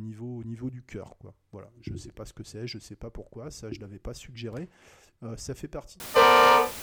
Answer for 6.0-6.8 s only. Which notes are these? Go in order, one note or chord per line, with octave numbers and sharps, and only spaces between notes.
B3 A4 A#4 C5 D5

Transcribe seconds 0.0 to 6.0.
niveau, au niveau du cœur. Quoi. Voilà, je ne sais pas ce que c'est, je ne sais pas pourquoi, ça je ne l'avais pas suggéré. ça fait partie